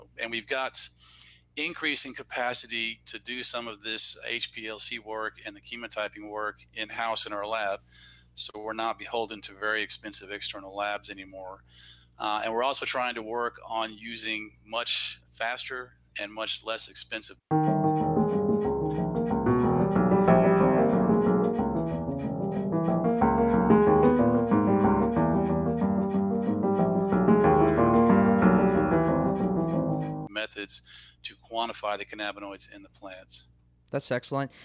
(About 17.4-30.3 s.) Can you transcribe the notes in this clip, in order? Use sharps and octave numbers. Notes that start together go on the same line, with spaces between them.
D#3
G1
D#3
E1
G#3
G2
G#3
C#2
D#3
A#1
A#3
C#2
B2
E1
G3
B1
G3
A#1
G3
G#1
A#3
B1
G#3
B1
A#3
C#2
E3
E2
C#3
E1
G3
G1
E3
A#1
A#3
C#2
A#3
B1
G#3
D#2
B3
A#2
A#3
G#2
G3
C#2
A#3
E2
G3
E2
A#3
G2
G3
G2
A#3
G#2
G3
A#1
G3
B1
G#3
D#2
E4
A#2
A#3
G2
A#3
B1
G3
D#2
E3
G#1
G3
B1
E3
G#1
D#3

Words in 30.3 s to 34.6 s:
methods to quantify the cannabinoids in the plants. That's excellent.